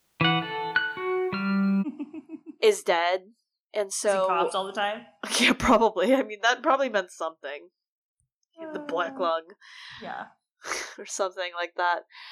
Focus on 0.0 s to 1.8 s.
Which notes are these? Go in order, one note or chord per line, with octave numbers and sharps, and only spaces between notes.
E3 F#5
A4
F#6
F#4
G3 F6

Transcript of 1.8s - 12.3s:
is dead. And so. he coughed all the time? Yeah, probably. I mean, that probably meant something. Uh, the black lung. Yeah. or something like that.